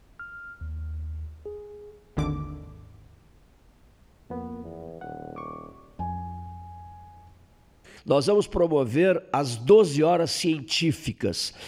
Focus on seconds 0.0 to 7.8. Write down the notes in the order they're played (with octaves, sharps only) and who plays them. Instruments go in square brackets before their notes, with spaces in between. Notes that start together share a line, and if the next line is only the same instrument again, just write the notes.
[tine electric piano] F6
D#2
G#4
[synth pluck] G#1 D#2 D3 D6
[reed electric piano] F2 B3 [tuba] A#3
[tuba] E2
[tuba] D#1 [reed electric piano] F#5
[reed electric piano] C#6 D6
[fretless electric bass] F2 [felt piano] G#5